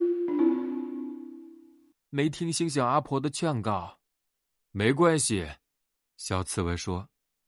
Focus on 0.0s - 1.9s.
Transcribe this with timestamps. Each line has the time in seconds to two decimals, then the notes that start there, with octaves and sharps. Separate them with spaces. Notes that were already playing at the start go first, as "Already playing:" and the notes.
Already playing: F4
0.28 D4
0.39 C4 E4